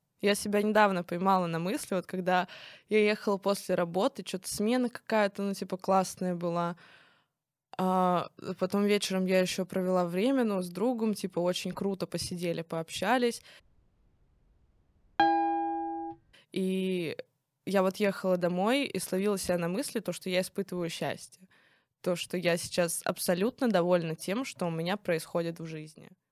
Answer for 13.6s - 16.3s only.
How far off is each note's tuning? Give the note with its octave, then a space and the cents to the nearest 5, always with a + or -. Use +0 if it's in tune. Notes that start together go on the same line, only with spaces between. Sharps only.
E4 +10 G#5 -45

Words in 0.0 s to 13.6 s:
Я себя недавно поймала на мысли, вот когда я ехала после работы, что-то смена какая-то, ну, типа, классная была. А потом вечером я еще провела время, ну, с другом, типа, очень круто посидели, пообщались.